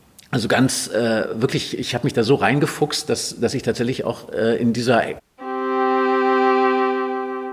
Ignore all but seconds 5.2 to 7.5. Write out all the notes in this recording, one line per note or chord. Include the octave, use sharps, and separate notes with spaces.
C4 G4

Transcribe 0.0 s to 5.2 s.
also ganz äh, wirklich, ich habe mich da so reingefuchst, dass, dass ich tatsächlich auch äh, in dieser